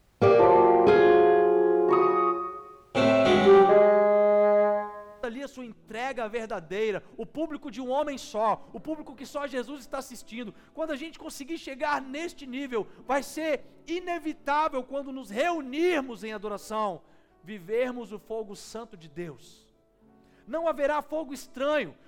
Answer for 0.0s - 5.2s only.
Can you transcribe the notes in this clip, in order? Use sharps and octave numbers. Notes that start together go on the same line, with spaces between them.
A#3 G4 D5
F3 F#3 C6
F4 G#4
F#4 C#6 D#6
A2 C3 A3
G2 F#3 G#3
G4
G#3